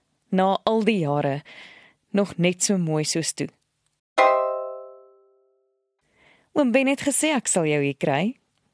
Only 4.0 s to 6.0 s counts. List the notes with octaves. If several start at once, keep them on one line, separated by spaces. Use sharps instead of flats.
G4 C5 D#5 E5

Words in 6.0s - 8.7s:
Oom Ben het gesê ek sal jou hier kry.